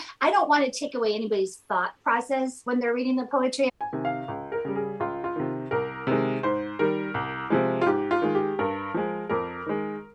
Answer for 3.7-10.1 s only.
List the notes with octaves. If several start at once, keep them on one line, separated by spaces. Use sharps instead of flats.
G#5
C3 D#3
F5
C#2
A#4
C#3 G3
G#4
C#2 F4
F4
C3 D#3
C2 A#4
C3 D#3 G#3
G#2 C5
D#3 G3 A#4
C2
C3 F3 G#3
F4
G#2 G4
F4
D#3 G#3
G4
G2 A#4
F3 G#3
F2 A#4
D#3 G#3